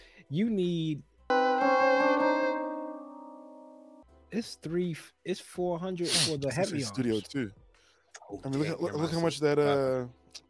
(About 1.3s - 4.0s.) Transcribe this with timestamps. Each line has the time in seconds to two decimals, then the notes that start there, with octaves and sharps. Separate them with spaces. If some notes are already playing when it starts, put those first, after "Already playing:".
Already playing: C4 D#4 B4
1.61 C#4 C5
1.80 C#4
2.00 D4
2.20 D#4 C5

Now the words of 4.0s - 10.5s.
it's three it's four hundred for the This is heavy studio too. Oh, I mean, look, look, look how much that uh